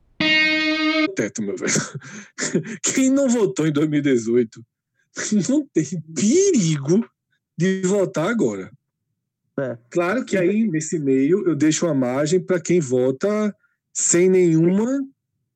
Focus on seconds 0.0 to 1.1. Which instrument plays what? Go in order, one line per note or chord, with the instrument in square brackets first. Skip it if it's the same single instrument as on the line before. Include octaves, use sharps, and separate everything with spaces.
[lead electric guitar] D#4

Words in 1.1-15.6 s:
teto, meu velho. Quem não votou em 2018 não tem perigo de votar agora. É. Claro que aí, nesse meio, eu deixo uma margem para quem vota sem nenhuma